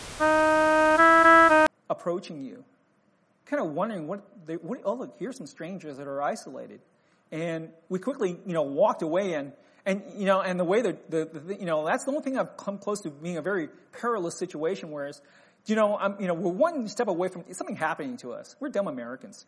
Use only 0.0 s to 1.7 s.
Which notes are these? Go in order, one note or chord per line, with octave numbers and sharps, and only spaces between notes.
D#4
E4
E4
D#4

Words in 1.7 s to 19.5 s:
approaching you, kind of wondering what they, what, oh look, here's some strangers that are isolated. And we quickly, you know, walked away and, and, you know, and the way that, the, the, you know, that's the only thing I've come close to being a very perilous situation, whereas, you know, I'm, you know, we're one step away from something happening to us. We're dumb Americans.